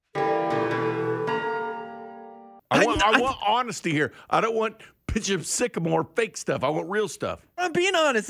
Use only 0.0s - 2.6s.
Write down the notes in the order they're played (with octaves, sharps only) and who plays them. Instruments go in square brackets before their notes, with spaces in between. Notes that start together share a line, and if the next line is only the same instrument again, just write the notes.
[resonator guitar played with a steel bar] E3 A#3 [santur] G3 [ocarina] A4
[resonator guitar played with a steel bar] A#2 E3
B2 E3
A#3 A#5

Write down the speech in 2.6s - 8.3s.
I I- want, I, I- want honesty here. I don't want Bishop Sycamore fake stuff. I want real stuff. I'm being honest.